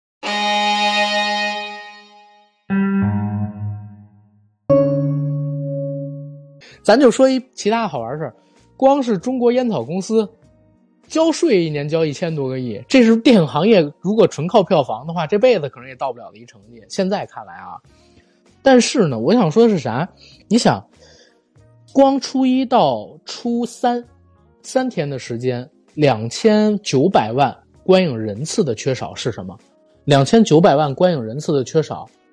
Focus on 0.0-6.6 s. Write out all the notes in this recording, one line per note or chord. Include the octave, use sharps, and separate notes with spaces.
G#3 D#5
G3
G#2
D3 C#4 C#5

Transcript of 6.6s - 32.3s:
咱就说一其他好玩事儿，光是中国烟草公司交税一年交一千多个亿，这是电影行业如果纯靠票房的话，这辈子可能也到不了的一成绩。现在看来啊，但是呢，我想说的是啥？你想，光初一到初三。三天的时间，两千九百万观影人次的缺少是什么？两千九百万观影人次的缺少，